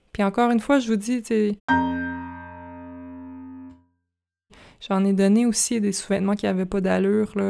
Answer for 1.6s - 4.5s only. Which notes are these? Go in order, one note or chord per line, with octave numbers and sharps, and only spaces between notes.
F2 A#5 G6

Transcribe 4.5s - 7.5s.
j'en ai donné aussi des sous-vêtements qui n'avaient pas d'allure,